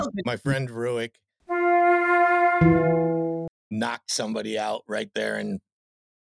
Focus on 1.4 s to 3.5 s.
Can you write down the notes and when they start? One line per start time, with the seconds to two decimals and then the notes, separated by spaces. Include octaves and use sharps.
1.47 F4
2.61 E3